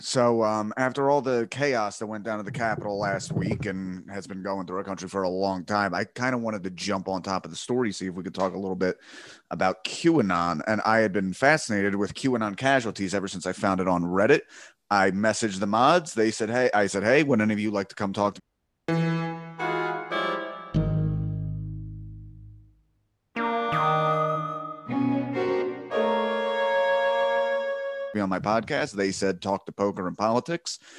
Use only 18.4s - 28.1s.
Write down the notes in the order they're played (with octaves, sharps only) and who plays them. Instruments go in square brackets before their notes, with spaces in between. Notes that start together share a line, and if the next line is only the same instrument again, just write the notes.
[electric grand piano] E3
[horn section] E3 G#3 F4 F#4 G#4
F3 G3 G#3 E4 C#5 D5
[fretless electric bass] G#1 D#3
[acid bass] A#3 [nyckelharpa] D4
[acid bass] D#3 [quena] D#6
[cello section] B2 B3 C#4
B3 D4 F#4 G4 A#4 C5
[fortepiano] A3 A#4 D#5 [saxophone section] A#3 [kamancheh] C#5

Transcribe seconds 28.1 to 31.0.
me on my podcast? They said, Talk to poker and politics.